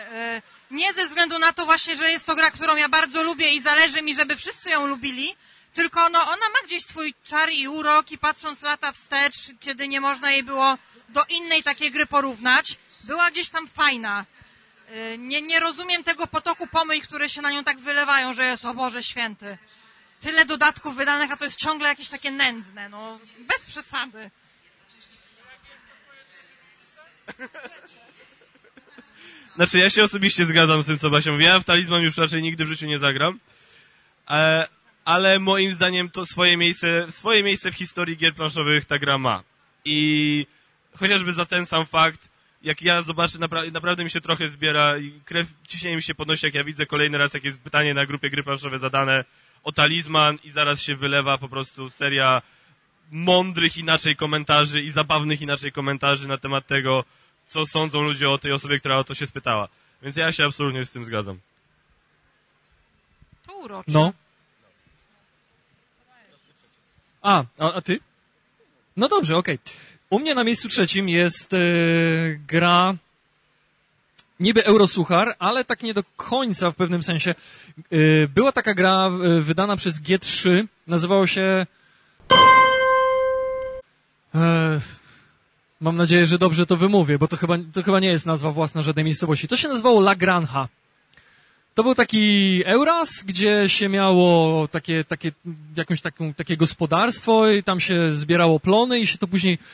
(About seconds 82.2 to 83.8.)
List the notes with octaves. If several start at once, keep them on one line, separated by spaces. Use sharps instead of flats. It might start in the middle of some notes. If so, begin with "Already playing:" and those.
C5 C6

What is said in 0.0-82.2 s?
Y, nie ze względu na to właśnie, że jest to gra, którą ja bardzo lubię i zależy mi, żeby wszyscy ją lubili, tylko no, ona ma gdzieś swój czar i urok i patrząc lata wstecz, kiedy nie można jej było do innej takiej gry porównać, była gdzieś tam fajna. Nie, nie rozumiem tego potoku pomyj, które się na nią tak wylewają, że jest, o Boże Święty. Tyle dodatków wydanych, a to jest ciągle jakieś takie nędzne, no, bez przesady. Znaczy, ja się osobiście zgadzam z tym, co Basia mówi. Ja w Talizman już raczej nigdy w życiu nie zagram. E, ale moim zdaniem to swoje miejsce, swoje miejsce w historii gier planszowych ta gra ma. I chociażby za ten sam fakt, jak ja zobaczę, napra- naprawdę mi się trochę zbiera i krew, ciśnienie mi się podnosi, jak ja widzę kolejny raz, jak jest pytanie na grupie gry planszowe zadane o talizman i zaraz się wylewa po prostu seria mądrych inaczej komentarzy i zabawnych inaczej komentarzy na temat tego, co sądzą ludzie o tej osobie, która o to się spytała. Więc ja się absolutnie z tym zgadzam. To urocze. No. A, a, a ty? No dobrze, okej. U mnie na miejscu trzecim jest e, gra niby Eurosuchar, ale tak nie do końca w pewnym sensie. E, była taka gra e, wydana przez G3, nazywało się